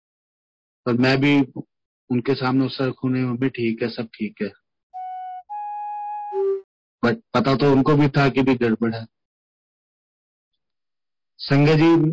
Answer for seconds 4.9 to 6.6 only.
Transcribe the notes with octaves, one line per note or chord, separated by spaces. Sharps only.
F#5
G#5
G4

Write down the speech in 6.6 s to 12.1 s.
बट पता तो उनको भी था कि भी गड़बड़ है। संजय जी,